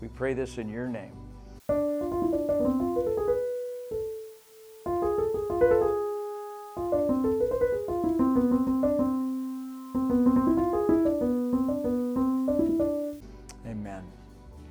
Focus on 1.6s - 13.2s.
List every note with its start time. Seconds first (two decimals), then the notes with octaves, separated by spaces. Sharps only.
1.69 D4
2.01 F4
2.12 F4
2.22 E4
2.33 D4
2.49 D4
2.60 B3
2.65 C4
2.80 F4
2.96 B4
3.06 A4
3.17 G#4
3.28 B4
3.91 A4
4.86 F4
5.02 G#4
5.18 A4
5.34 G#4
5.50 F4
5.61 B4
5.71 A4
5.81 G#4
6.77 F4
6.92 D4
7.09 C4
7.24 A4
7.40 B4
7.51 C5
7.61 B4
7.72 G#4
7.88 F4
8.04 E4
8.19 C4
8.36 B3
8.51 C4
8.67 C4
8.83 D4
8.99 C4
9.95 C4
10.10 B3
10.26 C4
10.36 C4
10.47 E4
10.57 F4
10.73 G#4
10.89 E4
11.05 D4
11.21 B3
11.53 C4
11.68 D4
11.84 B3
12.16 C4
12.48 D4
12.59 E4
12.69 E4
12.80 D4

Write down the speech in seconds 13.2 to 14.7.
Amen.